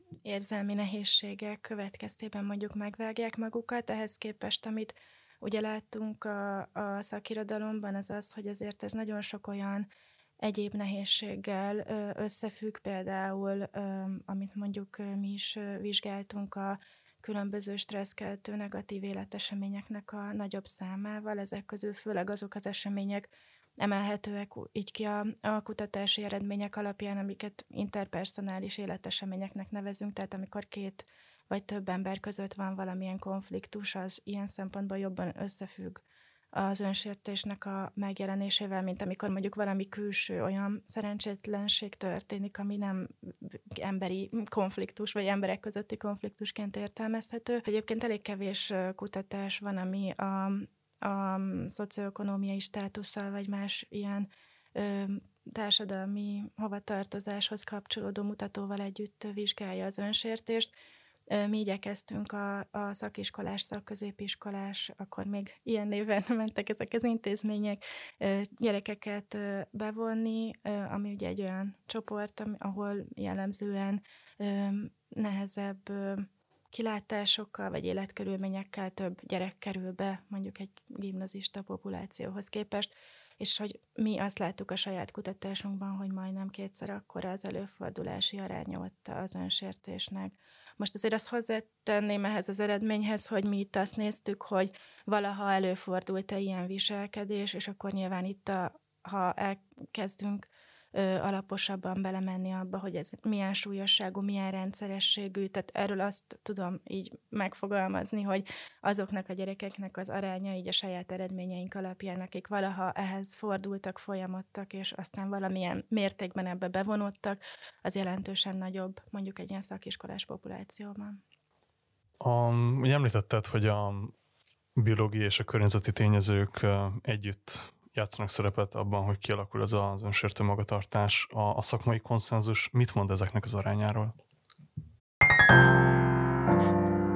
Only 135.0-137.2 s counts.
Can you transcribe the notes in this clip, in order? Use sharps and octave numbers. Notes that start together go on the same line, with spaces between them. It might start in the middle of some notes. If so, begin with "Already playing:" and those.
C7
A#6
G#6
C2 C3 F3 G6
G2 F3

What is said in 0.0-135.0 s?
Érzelmi nehézségek következtében mondjuk megvágják magukat, ehhez képest, amit ugye láttunk a, a szakirodalomban, az az, hogy azért ez nagyon sok olyan egyéb nehézséggel összefügg, például, amit mondjuk mi is vizsgáltunk, a különböző stresszkeltő negatív életeseményeknek a nagyobb számával, ezek közül főleg azok az események, emelhetőek így ki a, a kutatási eredmények alapján, amiket interpersonális életeseményeknek nevezünk, tehát amikor két vagy több ember között van valamilyen konfliktus, az ilyen szempontból jobban összefügg az önsértésnek a megjelenésével, mint amikor mondjuk valami külső olyan szerencsétlenség történik, ami nem emberi konfliktus, vagy emberek közötti konfliktusként értelmezhető. Egyébként elég kevés kutatás van, ami a, a szocioekonomiai státusszal, vagy más ilyen ö, társadalmi hovatartozáshoz kapcsolódó mutatóval együtt vizsgálja az önsértést. Mi igyekeztünk a, a szakiskolás, szakközépiskolás, akkor még ilyen néven mentek ezek az intézmények, gyerekeket bevonni, ami ugye egy olyan csoport, ahol jellemzően nehezebb kilátásokkal vagy életkörülményekkel több gyerek kerül be mondjuk egy gimnazista populációhoz képest, és hogy mi azt láttuk a saját kutatásunkban, hogy majdnem kétszer akkora az előfordulási aránya ott az önsértésnek. Most azért azt hozzátenném ehhez az eredményhez, hogy mi itt azt néztük, hogy valaha előfordult-e ilyen viselkedés, és akkor nyilván itt, a, ha elkezdünk alaposabban belemenni abba, hogy ez milyen súlyosságú, milyen rendszerességű, tehát erről azt tudom így megfogalmazni, hogy azoknak a gyerekeknek az aránya így a saját eredményeink alapján, akik valaha ehhez fordultak, folyamodtak, és aztán valamilyen mértékben ebbe bevonódtak, az jelentősen nagyobb, mondjuk egy ilyen szakiskolás populációban. A, ugye említetted, hogy a biológiai és a környezeti tényezők együtt játszanak szerepet abban, hogy kialakul ez az önsértő magatartás. A, a szakmai konszenzus mit mond ezeknek az arányáról?